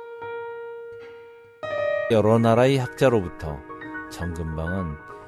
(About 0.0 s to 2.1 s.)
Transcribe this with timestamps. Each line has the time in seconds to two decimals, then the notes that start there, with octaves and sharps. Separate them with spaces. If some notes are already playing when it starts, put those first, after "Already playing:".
Already playing: A#4
0.22 A#4
1.63 D#5
1.70 D5
1.78 D#5